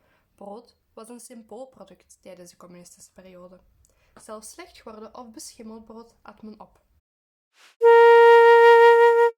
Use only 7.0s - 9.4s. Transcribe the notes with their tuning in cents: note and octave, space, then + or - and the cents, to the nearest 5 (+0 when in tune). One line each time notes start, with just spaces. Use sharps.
A#4 +5